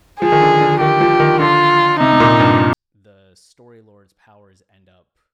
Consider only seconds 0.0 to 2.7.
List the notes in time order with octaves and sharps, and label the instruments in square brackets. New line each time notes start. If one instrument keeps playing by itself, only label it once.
[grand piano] F3 [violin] G#4
[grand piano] D#3
D3
D3
[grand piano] D#3 [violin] G4
[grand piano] F3
D#3
[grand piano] D3 [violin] F4
[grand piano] C3 [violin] D#4
[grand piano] C3
A#2
G2